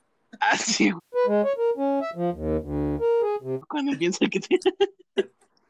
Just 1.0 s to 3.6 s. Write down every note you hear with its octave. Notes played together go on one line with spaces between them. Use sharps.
B4
G#3
C#5
A#4
C#4
E5
F3
D#2
D2
A#4
G#4
C3